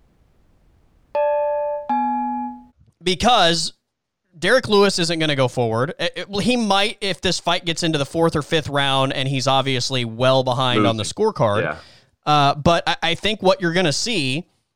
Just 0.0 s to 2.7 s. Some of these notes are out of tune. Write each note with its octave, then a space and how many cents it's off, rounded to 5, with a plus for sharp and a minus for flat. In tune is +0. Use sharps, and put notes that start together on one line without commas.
D5 +0 A5 -10
B3 +0 G#5 +25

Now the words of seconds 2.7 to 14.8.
Because Derrick Lewis isn't going to go forward. It, it, he might if this fight gets into the fourth or fifth round and he's obviously well behind Losing. on the scorecard. Yeah. Uh, but I, I think what you're going to see